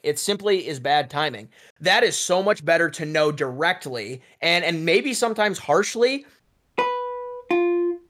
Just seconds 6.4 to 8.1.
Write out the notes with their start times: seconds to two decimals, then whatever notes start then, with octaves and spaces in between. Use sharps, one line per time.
6.79 B4
7.51 F4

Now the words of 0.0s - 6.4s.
It simply is bad timing. That is so much better to know directly and and maybe sometimes harshly